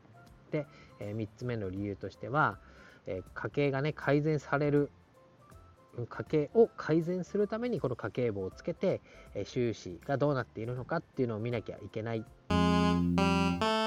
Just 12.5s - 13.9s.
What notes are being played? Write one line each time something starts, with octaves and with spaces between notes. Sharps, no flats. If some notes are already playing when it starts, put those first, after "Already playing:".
Already playing: F2 G#3
G3
A3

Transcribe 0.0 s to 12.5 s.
で、えー、3つ目の理由としては、えー、家計がね、改善される家計を改善するためにこの家計簿をつけて、え収支がどうなっているのかっていうのを見なきゃいけない